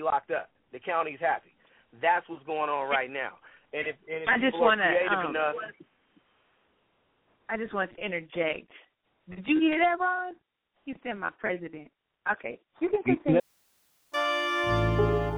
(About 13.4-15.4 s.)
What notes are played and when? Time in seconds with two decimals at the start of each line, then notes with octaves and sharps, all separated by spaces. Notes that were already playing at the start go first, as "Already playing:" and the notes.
14.14 D4 F4 D5
14.66 A1
14.98 G#4